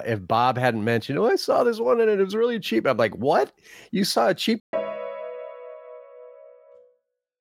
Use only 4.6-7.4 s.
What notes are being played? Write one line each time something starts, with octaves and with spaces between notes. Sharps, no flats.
B4 C#5 D#5 E5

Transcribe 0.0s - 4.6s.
if Bob hadn't mentioned. Oh, I saw this one and it was really cheap. I'm like, what? You saw a cheap